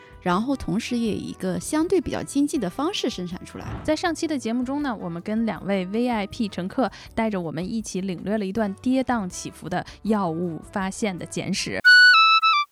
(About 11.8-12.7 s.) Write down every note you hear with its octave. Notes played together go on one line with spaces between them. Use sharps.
F#6
E6
E6
D6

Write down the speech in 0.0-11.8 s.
然后同时也以一个相对比较经济的方式生产出来。在上期的节目中呢，我们跟两位 VIP 乘客带着我们一起领略了一段跌宕起伏的药物发现的简史。